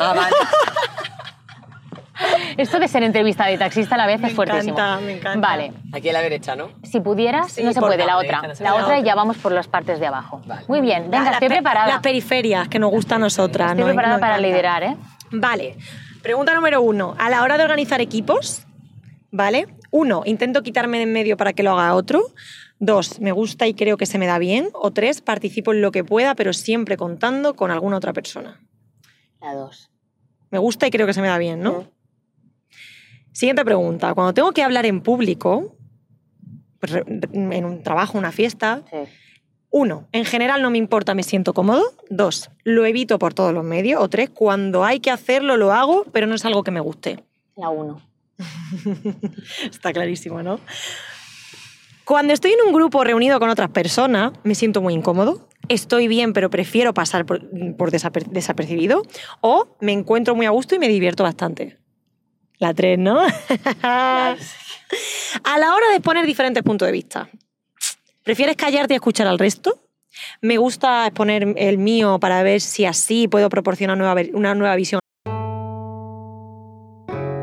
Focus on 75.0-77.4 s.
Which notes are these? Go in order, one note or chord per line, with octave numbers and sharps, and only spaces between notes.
G#2 A3
F#2 C#3 E4 F#4